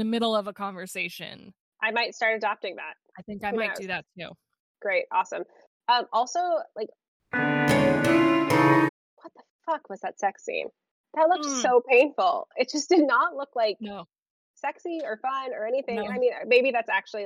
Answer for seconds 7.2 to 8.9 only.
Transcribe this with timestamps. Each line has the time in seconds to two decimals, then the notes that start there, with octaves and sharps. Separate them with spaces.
7.33 D3 D#3 B3 C4
7.68 E2 G#3 C#5
8.04 C#4 D4 E4 F4
8.50 C#3 E3 D#4 A4